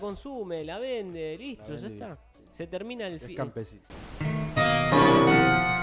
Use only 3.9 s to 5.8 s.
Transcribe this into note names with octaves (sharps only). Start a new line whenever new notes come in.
D#3 A3
B2 D#3 F#3 A#3 D#5
C2 F#2 C#5
F3 F#5